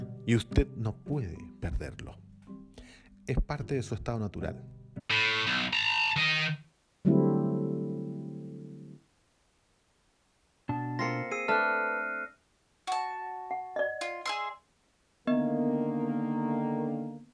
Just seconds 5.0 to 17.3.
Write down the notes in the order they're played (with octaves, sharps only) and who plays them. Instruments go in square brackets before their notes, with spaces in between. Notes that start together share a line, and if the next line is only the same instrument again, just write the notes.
[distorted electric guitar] A2
B1
A5 A#5
D#3 D#5
[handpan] D3 F#3 G3 A3 C4 E4
[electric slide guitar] B2 D4 A5
[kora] A#3 C4 F4 [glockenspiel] A#6 C7 C#7
[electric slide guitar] G#4 [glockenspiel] E6 C7 D#7
[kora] A3 D4 [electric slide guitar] B4 A5 [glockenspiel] F6 F#6
[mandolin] F#4 A5
[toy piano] F#5
D5 D#5
[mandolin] F4
G#4 E5 C6
[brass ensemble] D3 D#3 A#3 [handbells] B3 D#5